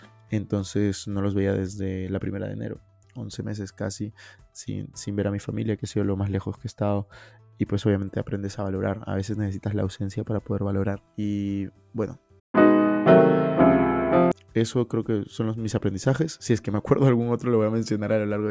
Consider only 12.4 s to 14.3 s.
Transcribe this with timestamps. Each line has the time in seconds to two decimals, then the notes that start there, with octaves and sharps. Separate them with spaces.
12.54 B2 G#3 B3 D#4 F#4
13.06 C3 D#3 F#3 A3
13.57 C#2 C3 F3
14.11 C3 F3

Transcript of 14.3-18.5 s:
eso creo que son mis aprendizajes. Si es que me acuerdo algún otro, lo voy a mencionar a lo largo de